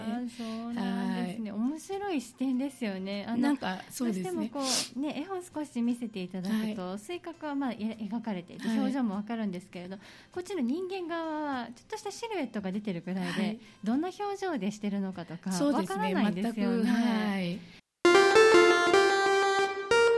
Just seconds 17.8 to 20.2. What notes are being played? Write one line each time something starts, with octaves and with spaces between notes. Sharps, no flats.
F4
G4
A4
F4
G4
A#4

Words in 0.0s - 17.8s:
あそうなんですね、はい、面白い視点ですよね。あなんかそうですね。こうね絵本少し見せていただくと、はい、スイカ君はまあ描かれていて表情もわかるんですけれど、はい、こっちの人間側はちょっとしたシルエットが出てるぐらいで、どんな表情でしてるのかとかわからないんですよね。はい